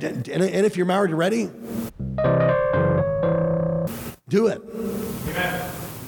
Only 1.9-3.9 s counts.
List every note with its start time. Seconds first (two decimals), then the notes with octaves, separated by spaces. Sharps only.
2.00 C2
2.18 D#5
2.24 C3 E3 C5 D5
2.40 D#5
2.49 G1 C5 D5
2.73 F#2 C#3 E3 C5
2.98 G#1 C#5
3.23 E3 C5 D5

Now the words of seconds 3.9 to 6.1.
do it. Amen.